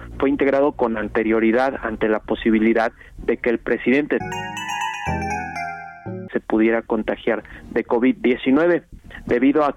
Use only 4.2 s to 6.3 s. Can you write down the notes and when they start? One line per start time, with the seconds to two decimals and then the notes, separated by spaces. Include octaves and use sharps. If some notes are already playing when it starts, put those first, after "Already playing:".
Already playing: A1 G#2 D#3 F#3 F#5 G#5
4.32 G#5 A#5
4.57 A5 B5
4.69 G#5 A#5
4.81 A5 B5
4.94 G#5 A#5
5.06 E2 C3 E3 G#3 G5 A5
5.22 G5
5.30 F#5 G#5
5.56 F5 G5
6.06 A2 F#3